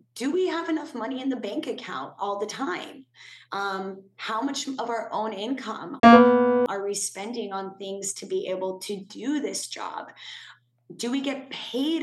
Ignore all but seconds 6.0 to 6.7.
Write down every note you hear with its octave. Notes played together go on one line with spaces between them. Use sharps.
A#3
B3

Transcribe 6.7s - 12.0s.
are we spending on things to be able to do this job? Do we get paid